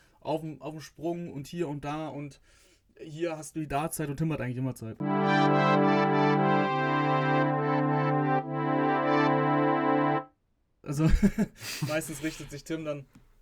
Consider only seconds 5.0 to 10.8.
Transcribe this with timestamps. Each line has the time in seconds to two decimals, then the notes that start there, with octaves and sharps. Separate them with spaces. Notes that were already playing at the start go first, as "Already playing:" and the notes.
Already playing: D3 G3 E4
5.19 D5 G5
5.48 C5 E5
5.78 A4 D5
6.07 A4 D5
6.36 G4 C5
6.65 D3 C4 E4
7.53 E4 A4
7.83 E4 A4
8.12 G4
8.42 D3 C4 E4
8.71 G4
9.00 A4 D5